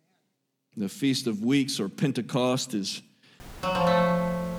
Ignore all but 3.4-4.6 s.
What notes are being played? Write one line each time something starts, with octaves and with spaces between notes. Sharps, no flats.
F#3
F3
A3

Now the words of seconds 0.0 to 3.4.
The Feast of Weeks or Pentecost is